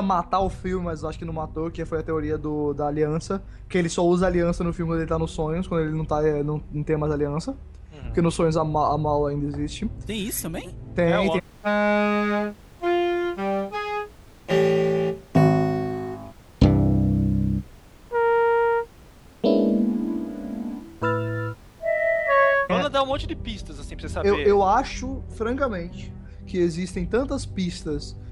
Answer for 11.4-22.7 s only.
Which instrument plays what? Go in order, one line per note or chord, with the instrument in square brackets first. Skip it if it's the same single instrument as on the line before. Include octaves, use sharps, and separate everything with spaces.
[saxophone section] G#3
F4
G3
G#4
[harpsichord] A2 E3 G3
[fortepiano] G#1 [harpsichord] F#4
[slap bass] C2 G2 E3
[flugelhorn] A#4
[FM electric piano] G#3 A#3 B3 C#4 D4 E4
A2 E4 B4 E6 F6 A6
[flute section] D#5 E5
[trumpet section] C#5